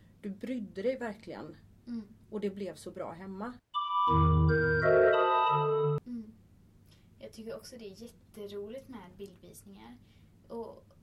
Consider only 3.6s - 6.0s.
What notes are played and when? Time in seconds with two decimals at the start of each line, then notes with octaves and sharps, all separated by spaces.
3.74 B5 D6
4.09 E2 A2 D#3
4.49 A#4 G6
4.83 F#4 A4 A#4 C5 D#5 E5
5.13 A5 B5 D#6
5.50 D3 A4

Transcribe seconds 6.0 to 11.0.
Mm. Jag tycker också det är jätteroligt med bildvisningar. Och